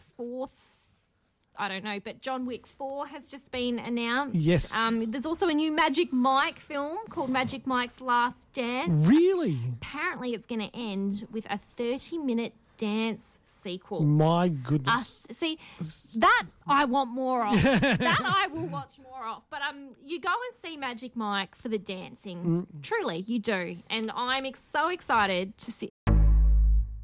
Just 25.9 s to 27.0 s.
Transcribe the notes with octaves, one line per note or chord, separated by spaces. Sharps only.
G#1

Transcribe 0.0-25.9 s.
Fourth. I don't know, but John Wick 4 has just been announced. Yes. Um, there's also a new Magic Mike film called Magic Mike's Last Dance. Really? Apparently, it's going to end with a 30 minute dance sequel. My Uh, goodness. see, that I want more of. that I will watch more of. But um, you go and see Magic Mike for the dancing. Truly, you do. And I'm ex- so excited to see.